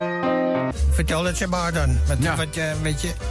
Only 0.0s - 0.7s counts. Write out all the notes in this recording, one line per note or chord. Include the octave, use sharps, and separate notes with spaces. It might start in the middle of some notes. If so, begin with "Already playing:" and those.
Already playing: F3 D#5
C4 D#4
C3